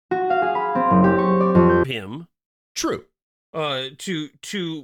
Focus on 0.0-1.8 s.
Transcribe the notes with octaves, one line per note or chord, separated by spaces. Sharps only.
F#4
F5
G#4
B5
C4
F#1
G4
C#6
D5
F2
G6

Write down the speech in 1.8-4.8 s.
him true. uh, to to